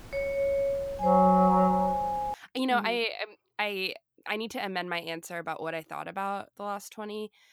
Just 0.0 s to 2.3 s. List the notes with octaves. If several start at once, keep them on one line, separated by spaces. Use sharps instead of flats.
C#5
F#3 C5 G#5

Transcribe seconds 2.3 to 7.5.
You know, mm-hmm. I, I, I need to amend my answer about what I thought about the Lost Twenty.